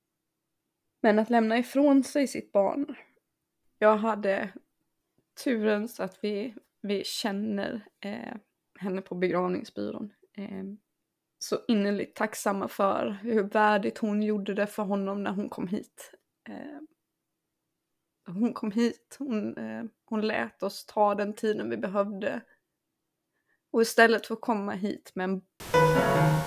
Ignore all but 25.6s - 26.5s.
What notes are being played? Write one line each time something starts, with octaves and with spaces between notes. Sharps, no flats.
D#2 B4
C#3 F#3 A3 C#4
D#2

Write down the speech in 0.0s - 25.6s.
Men att lämna ifrån sig sitt barn. Jag hade turen så att vi, vi känner eh, henne på begravningsbyrån. Eh, så innerligt tacksamma för hur värdigt hon gjorde det för honom när hon kom hit. Eh, hon kom hit, hon, eh, hon lät oss ta den tiden vi behövde. Och istället för att komma hit med en